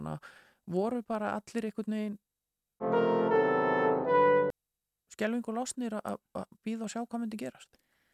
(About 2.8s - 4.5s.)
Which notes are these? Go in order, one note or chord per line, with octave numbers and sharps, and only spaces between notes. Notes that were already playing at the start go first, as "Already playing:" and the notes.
Already playing: C#2 C3 F3 A3
A#4
E2 C3 D#3 F#3 B3 A4
G2 D3 F#3 B4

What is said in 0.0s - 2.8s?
hana. Voru bara allir einhvern veginn